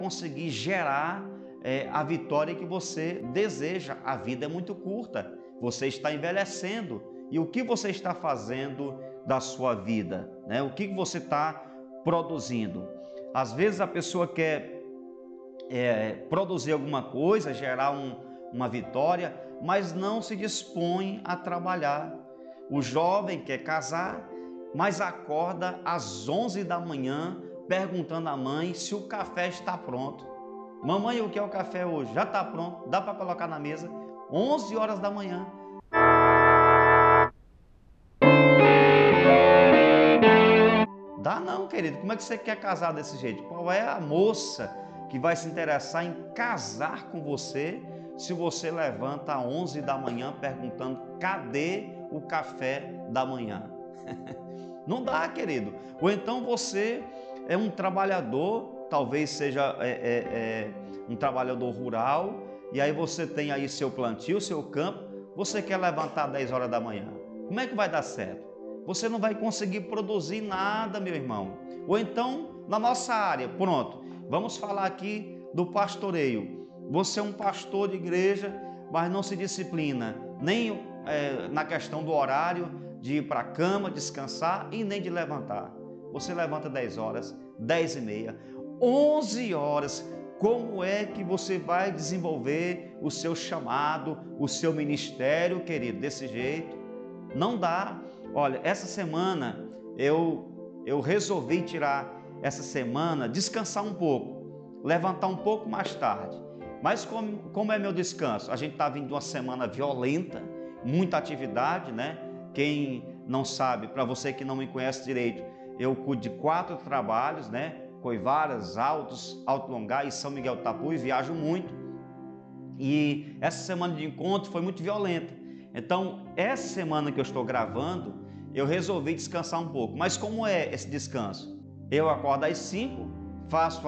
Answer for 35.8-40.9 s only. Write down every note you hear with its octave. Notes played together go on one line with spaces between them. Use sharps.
E2 B2 E4 A4 A6
D3 C#4 E4 C5
G#4 A#4
F2 A4
C#5 D#5 F5
A#3 D#4 F4
F2 A3 A4